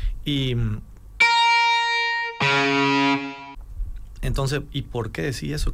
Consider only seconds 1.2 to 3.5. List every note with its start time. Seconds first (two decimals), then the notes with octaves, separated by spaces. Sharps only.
1.22 A#4
2.42 C#3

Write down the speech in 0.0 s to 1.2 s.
Y